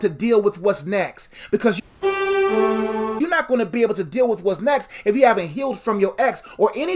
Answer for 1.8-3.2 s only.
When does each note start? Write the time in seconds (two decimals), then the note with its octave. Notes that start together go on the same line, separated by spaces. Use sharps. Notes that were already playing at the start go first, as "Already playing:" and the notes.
2.03 G4
2.49 A3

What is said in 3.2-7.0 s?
you're not going to be able to deal with what's next if you haven't healed from your ex or any